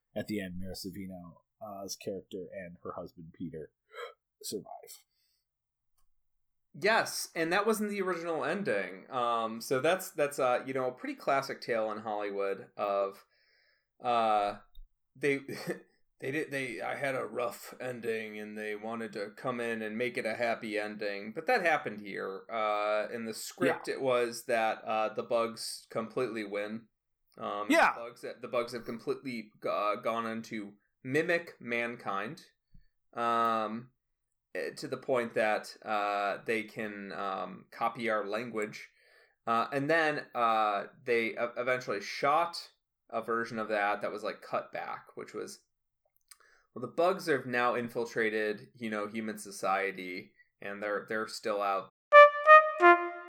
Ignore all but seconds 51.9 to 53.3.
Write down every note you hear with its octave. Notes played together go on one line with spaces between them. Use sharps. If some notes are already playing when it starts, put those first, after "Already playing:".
D5
D#5
F4